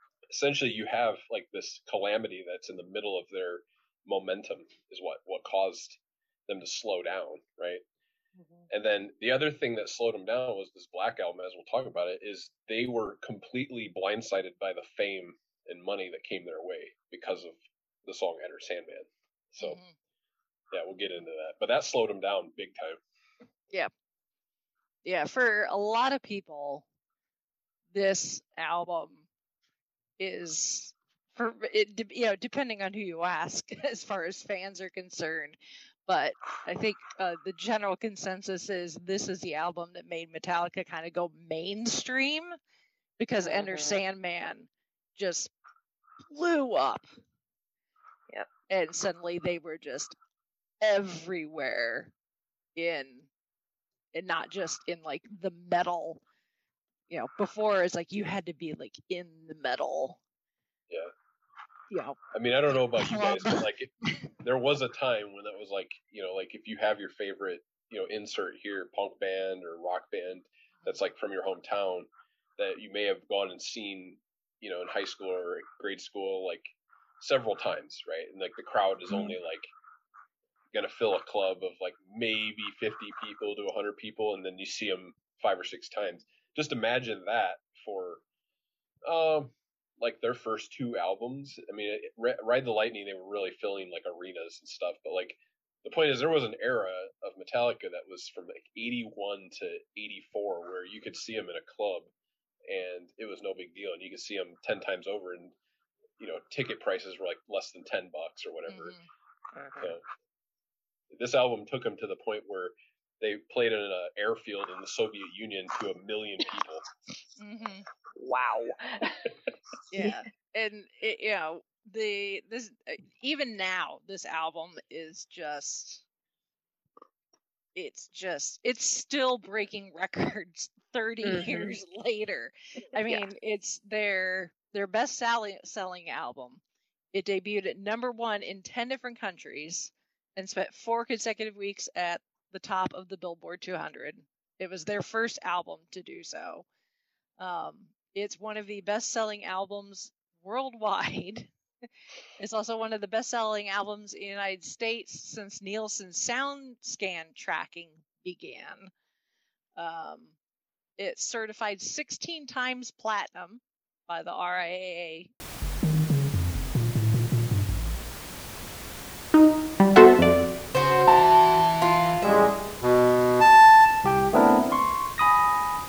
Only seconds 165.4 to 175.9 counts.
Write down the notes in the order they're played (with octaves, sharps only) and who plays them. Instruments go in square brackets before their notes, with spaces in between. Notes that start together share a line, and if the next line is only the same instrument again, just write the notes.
[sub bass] F#1
D#3
C#3
F2
F1
A#2
A2
A#2
A#2
G2
A1
[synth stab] D#4
G3
B3 F#4 A4 C5 E5 F#5
F2 D5
[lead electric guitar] C#3 [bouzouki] F#4 C5
[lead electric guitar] E3 E5 [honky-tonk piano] A5
[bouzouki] F4
[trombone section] A1 G3 G#3 [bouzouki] E5
[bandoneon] B2
A5
[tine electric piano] C2 G4 G5
A3 B3 C4 D4 E4 A#4
C6 C#6
G#5 B5 D#6 A#6